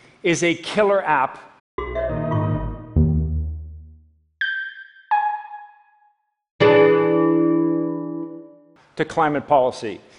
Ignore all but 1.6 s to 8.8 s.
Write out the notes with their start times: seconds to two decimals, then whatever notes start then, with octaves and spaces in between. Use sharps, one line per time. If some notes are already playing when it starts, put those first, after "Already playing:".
1.78 B1 F#4 G#4 C6
1.95 C5 C#5 D#5 E5
2.10 A#2 D#3 D#4
2.31 G#2 F4 C#6
2.53 G1
2.96 D#2
4.41 G6
5.11 G#5
6.60 E3 D4 G#4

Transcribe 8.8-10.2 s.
to climate policy.